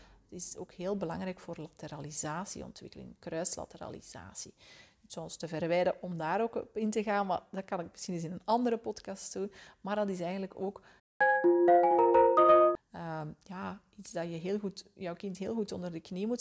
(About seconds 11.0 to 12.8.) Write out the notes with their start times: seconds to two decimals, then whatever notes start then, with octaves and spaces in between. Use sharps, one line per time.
11.20 C5 G#5 G#6
11.44 F4
11.68 C5 F5
11.83 G#5
11.91 F4
11.98 A#4 A#5
12.14 A#4 C5 A#5
12.37 F4 D#5 D#6
12.49 D#5 D#6